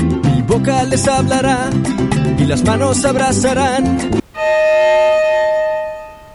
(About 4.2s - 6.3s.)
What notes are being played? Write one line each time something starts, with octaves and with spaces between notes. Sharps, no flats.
D#5 A5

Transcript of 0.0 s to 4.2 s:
boca les hablará y las manos abrazarán